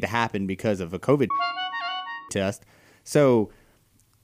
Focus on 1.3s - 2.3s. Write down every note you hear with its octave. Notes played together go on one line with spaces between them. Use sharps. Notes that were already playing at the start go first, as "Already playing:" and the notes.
Already playing: C#6
F5
F#5
A#5
F5
F#5
A#5